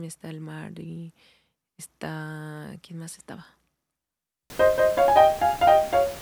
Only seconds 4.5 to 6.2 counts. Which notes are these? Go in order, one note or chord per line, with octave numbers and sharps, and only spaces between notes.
C5 D#5
C5 D#5
C#5 F5
G#5
D#5 G5
F5 G#5
F5
D#5 G5
C#5 F5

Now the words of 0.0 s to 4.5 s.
está el Marty, está... ¿Quién más estaba?